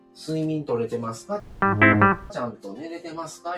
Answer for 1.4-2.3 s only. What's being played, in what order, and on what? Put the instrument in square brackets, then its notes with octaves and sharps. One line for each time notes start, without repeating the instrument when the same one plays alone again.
[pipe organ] G#2 [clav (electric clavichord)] G3
[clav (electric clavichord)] C4 E4
G3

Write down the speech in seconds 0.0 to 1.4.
睡眠取れてますか？